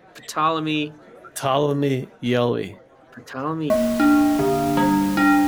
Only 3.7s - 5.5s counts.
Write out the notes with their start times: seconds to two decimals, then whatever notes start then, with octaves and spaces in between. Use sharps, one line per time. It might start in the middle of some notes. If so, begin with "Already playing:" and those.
Already playing: A#3
4.00 D4
4.39 D3
4.77 G3
5.17 D4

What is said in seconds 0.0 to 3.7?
Ptolemy Ptolemy Yelly. Ptolemy